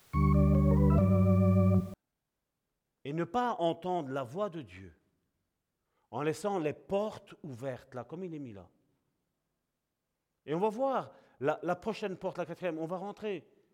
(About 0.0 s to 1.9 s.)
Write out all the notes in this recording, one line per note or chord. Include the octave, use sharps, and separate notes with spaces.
D2 D3 G3 C#6
D5
C#5
A#4
B4
E5
G2 F#3 D5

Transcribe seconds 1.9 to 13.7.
Et ne pas entendre la voix de Dieu en laissant les portes ouvertes, là, comme il est mis là. Et on va voir la, prochaine porte, la quatrième, on va rentrer.